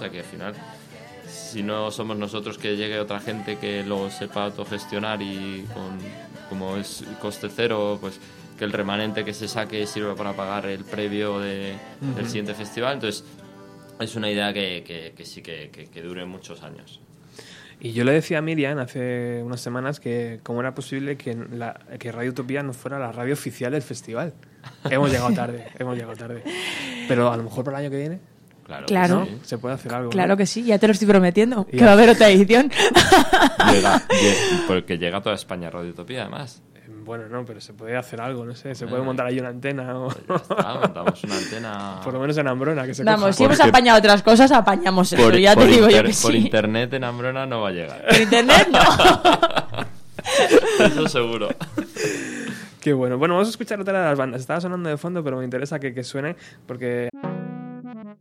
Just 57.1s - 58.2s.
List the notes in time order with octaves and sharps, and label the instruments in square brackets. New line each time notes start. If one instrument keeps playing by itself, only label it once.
[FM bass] C#4
[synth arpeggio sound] D#3 F#3 [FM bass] B3
[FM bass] B3
A3
G#3